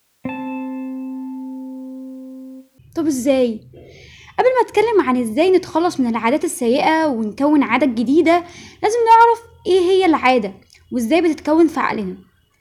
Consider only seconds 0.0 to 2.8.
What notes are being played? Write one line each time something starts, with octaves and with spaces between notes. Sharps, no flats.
C4 A5